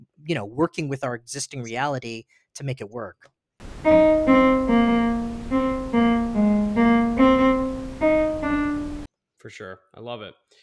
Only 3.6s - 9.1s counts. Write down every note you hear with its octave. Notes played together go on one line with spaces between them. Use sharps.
D#4
C4
A#3
C4
A#3
G#3
A#3
C4
D#4
D4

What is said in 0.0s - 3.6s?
you know, working with our existing reality to make it work.